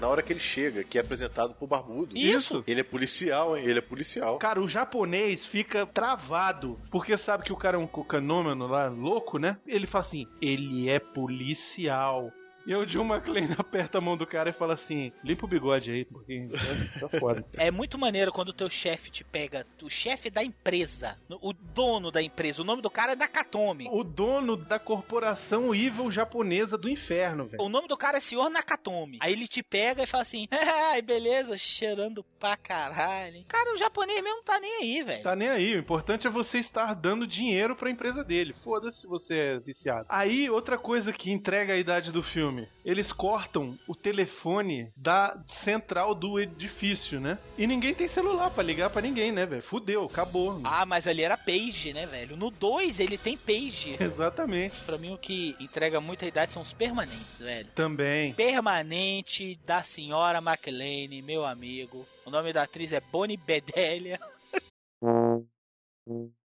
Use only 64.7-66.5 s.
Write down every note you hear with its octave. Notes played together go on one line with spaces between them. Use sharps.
A#2
A#2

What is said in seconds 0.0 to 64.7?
Na hora que ele chega, que é apresentado pro Barbudo. Isso. Ele é policial, hein? Ele é policial. Cara, o japonês fica travado, porque sabe que o cara é um cocanômeno lá, louco, né? Ele fala assim, ele é policial. E o John McClane aperta a mão do cara e fala assim, limpa o bigode aí, porque tá foda. É muito maneiro quando o teu chefe te pega, o chefe da empresa, o dono da empresa, o nome do cara é Nakatomi. O dono da corporação evil japonesa do inferno, velho. O nome do cara é Senhor Nakatomi. Aí ele te pega e fala assim: ai, beleza, cheirando pra caralho. Cara, o japonês mesmo tá nem aí, velho. Tá nem aí. O importante é você estar dando dinheiro pra empresa dele. Foda-se se você é viciado. Aí, outra coisa que entrega a idade do filme. Eles cortam o telefone da central do edifício, né? E ninguém tem celular pra ligar pra ninguém, né, velho? Fudeu, acabou. Ah, mas ali era page, né, velho? No 2 ele tem page. Exatamente. Pra mim, o que entrega muita idade são os permanentes, velho. Também. Permanente da senhora McLean, meu amigo. O nome da atriz é Bonnie Bedelia.